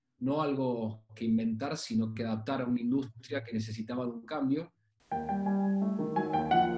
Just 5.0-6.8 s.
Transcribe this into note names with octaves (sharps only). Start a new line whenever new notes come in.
D#2 G5
G3 G5
G3 G#5
G3
A3
D#3
F#3 G#5
D#2 G5
F3 F#5